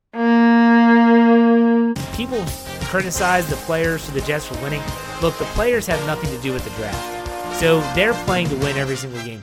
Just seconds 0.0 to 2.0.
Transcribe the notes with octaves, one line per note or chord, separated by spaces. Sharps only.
A#3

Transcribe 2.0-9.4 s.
people criticize the players for the Jets for winning. Look, the players have nothing to do with the draft. So they're playing to win every single game.